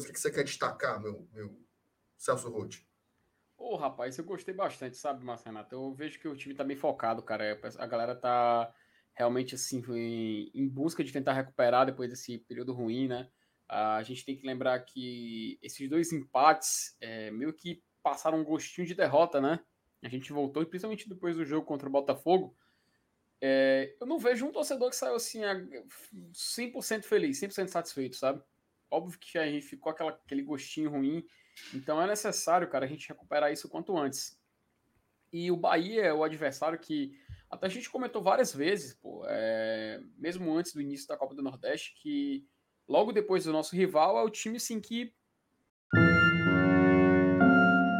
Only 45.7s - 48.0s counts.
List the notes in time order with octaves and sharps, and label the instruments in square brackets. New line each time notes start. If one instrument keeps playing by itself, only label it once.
[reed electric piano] F2 E3 [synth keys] A2 A6 C7 [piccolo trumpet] F6
[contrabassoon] F#2 [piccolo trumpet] F#4
[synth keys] F#3 A3 C4 [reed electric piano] F5 [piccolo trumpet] F6